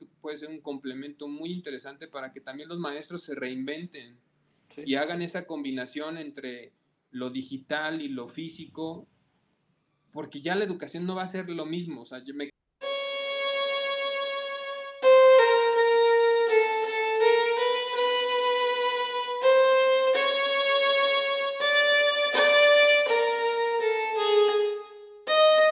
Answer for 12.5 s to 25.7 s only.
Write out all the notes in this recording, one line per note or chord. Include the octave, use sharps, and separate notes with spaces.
C#5
C5
A#4
A#4
A4
A4
A#4
B4
B4
C5
C#5
D5
D5
A#4
A4
G#4
D#5